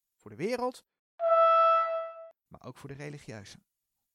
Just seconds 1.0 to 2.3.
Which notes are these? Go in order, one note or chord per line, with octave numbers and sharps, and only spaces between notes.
E5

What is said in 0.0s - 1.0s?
Voor de wereld,